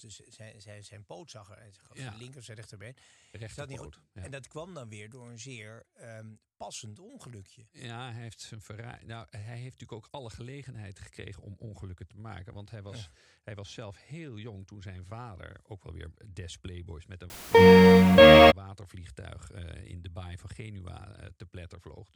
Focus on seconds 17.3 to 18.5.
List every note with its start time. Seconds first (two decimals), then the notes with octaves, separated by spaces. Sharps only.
17.54 F#2 F#3 A#3 A#4
18.18 D#2 D#3 A#3 C#5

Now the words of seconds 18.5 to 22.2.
watervliegtuig eh, in de baai van Genua eh, te pletter vloog.